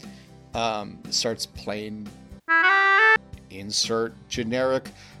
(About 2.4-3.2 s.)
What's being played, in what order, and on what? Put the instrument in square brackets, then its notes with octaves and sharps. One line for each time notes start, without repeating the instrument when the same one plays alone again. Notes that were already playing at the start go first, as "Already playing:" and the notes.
[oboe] E4
F#4
G4
A4